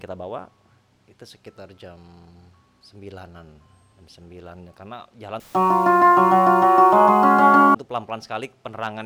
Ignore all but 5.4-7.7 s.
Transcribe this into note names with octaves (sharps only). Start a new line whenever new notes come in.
F#3
F4
F4
F4
F#3
F#3
F4
F#3
F#4
G#3
G#3
C#4
C#4
C#4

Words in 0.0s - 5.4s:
yang kita bawa itu sekitar jam sembilanan jam sembilan karena jalan